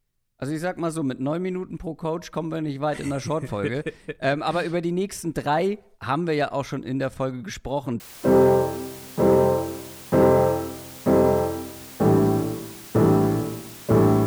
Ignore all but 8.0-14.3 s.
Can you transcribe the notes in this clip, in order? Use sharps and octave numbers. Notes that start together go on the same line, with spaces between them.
F2 C3 G3 C4 E4
F2 C3 G3 C4 E4
F2 C3 G3 C4 E4
F2 C3 G3 C4 E4
A#1 A2 E3 G3
A#1 A2 E3 G3
A#1 A2 E3 G3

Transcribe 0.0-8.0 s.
Also ich sag mal so, mit neun Minuten pro Coach kommen wir nicht weit in der Shortfolge. ähm, aber über die nächsten drei haben wir ja auch schon in der Folge gesprochen.